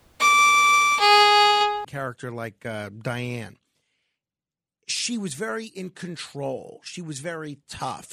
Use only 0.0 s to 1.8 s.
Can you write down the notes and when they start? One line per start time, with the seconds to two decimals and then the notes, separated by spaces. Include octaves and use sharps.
0.20 D6
0.99 G#4